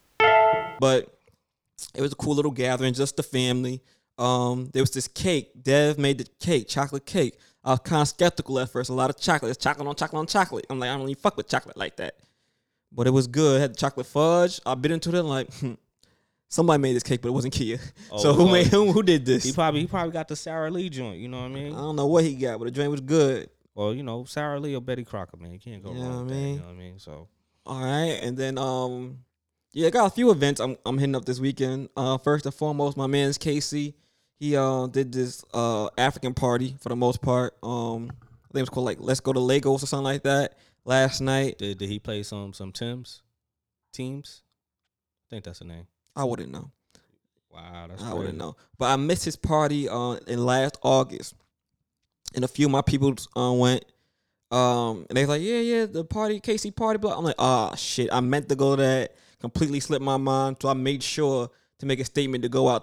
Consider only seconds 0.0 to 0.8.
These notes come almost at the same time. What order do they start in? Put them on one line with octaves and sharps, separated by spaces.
A4 F5 E5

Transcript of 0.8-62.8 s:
But it was a cool little gathering, just the family. Um, there was this cake. Dev made the cake, chocolate cake. I was kind of skeptical at first. A lot of chocolate. It's chocolate on chocolate on chocolate. I'm like, I don't even fuck with chocolate like that. But it was good. It had the chocolate fudge. I bit into it. I'm like, hmm, somebody made this cake, but it wasn't Kia. so Oh, who oh. made who, who did this? he probably he probably got the Sara Lee joint. You know what I mean? I don't know what he got, but the drink was good. Well, you know Sara Lee or Betty Crocker, man. You can't go You know wrong what with I that. You know what I mean? So All right, and then um, yeah, I got a few events I'm I'm hitting up this weekend. Uh, first and foremost, my man's Casey. He uh did this uh African party for the most part. Um, I think it was called like Let's Go to Lagos or something like that last night. did did he play some some Tim's teams? I think that's the name. I wouldn't know. Wow, that's I wouldn't know. But I missed his party uh, in last August, and a few of my people uh, went. Um, and they was like, yeah, yeah, the party, Casey party. But I'm like, ah, shit, I meant to go to that. Completely slipped my mind, so I made sure to make a statement to go out